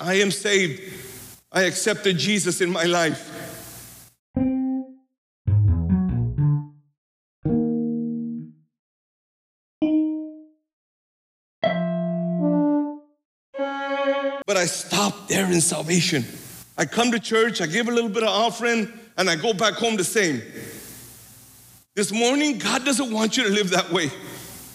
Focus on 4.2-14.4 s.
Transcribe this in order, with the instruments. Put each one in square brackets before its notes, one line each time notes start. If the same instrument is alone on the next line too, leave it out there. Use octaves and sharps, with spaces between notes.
[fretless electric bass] C4
G#2
E2
F#3
A#1
D3
D#3 A#3
[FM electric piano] D#4
[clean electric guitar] F3 E5
[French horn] D4
[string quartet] C#4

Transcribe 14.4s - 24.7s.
But I stopped there in salvation. I come to church, I give a little bit of offering, and I go back home the same. This morning, God doesn't want you to live that way.